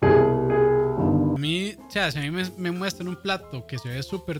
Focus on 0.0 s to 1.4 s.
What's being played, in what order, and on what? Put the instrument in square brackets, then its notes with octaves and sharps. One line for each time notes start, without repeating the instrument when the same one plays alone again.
[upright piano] C2 B2 G3 G#4
G#4
G1 G2 D#3